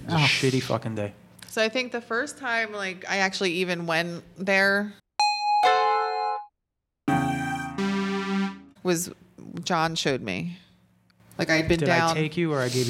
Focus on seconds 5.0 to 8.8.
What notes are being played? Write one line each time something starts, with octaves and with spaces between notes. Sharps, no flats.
G#5
A4 C5 F#5
E2 C#3 G5
G3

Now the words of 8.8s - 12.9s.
was John showed me. Like I'd been Did down. I take you or I gave